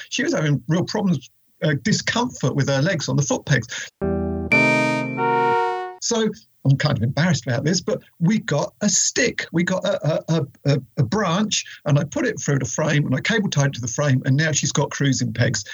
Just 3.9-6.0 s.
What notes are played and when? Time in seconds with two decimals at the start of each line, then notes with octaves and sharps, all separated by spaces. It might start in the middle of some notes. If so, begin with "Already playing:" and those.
4.02 E2 G3
4.52 C3 D#3 A3 D#4 D7
5.18 F#4 A#4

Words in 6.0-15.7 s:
So I'm kind of embarrassed about this, but we got a stick. We got a, a, a, a, branch, and I put it through the frame, and I cable tied it to the frame, and now she's got cruising pegs.